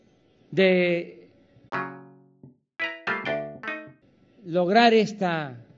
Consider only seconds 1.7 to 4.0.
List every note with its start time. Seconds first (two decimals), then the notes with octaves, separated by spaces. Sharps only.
1.72 A#2 C#3 F#3
2.80 E4 B4 A#5
3.07 G3 A3 A#3 F4 C5
3.25 D2 D4 G5
3.63 A3 D#4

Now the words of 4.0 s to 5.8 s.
lograr esta